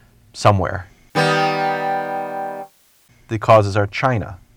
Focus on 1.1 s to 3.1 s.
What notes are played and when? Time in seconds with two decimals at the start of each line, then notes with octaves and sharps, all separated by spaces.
1.15 D#3 G3 B3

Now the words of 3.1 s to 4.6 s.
The causes are China,